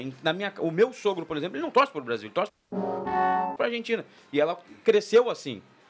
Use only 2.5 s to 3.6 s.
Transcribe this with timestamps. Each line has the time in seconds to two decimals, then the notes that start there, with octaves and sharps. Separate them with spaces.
2.72 A#2 C#3 F#3 G3 G#4 D#5
3.05 C#2 F#3 F#4 A5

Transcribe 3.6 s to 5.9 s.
pra Argentina. E ela cresceu assim.